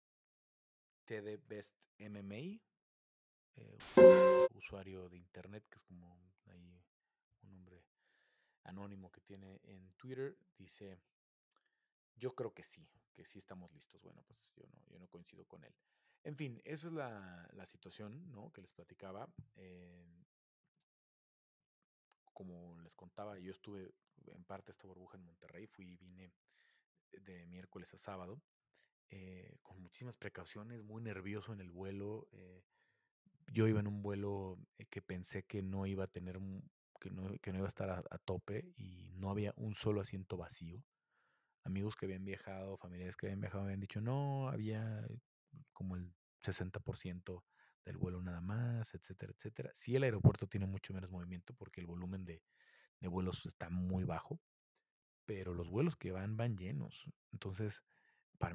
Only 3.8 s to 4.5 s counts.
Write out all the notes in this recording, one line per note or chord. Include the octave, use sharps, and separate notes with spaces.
F#3 C5